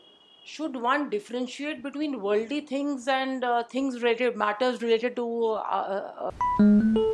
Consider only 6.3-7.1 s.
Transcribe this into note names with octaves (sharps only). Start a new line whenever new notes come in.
B5
G#3
A3
A4